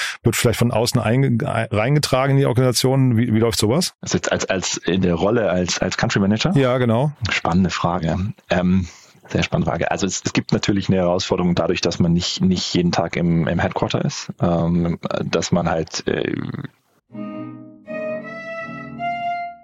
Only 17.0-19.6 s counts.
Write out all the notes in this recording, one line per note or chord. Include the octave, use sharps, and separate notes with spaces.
B2 G#3 C4 D#4
D3 G3 A#3 C#4 D#5
E5
D#2 C#3 F3
F5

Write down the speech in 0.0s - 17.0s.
wird vielleicht von außen reingetragen in die Organisation. Wie, wie läuft sowas? Also als, als in der Rolle als, als Country Manager? Ja, genau. Spannende Frage. Ähm, sehr spannende Frage. Also es, es, gibt natürlich eine Herausforderung dadurch, dass man nicht, nicht jeden Tag im, im Headquarter ist, ähm, dass man halt äh,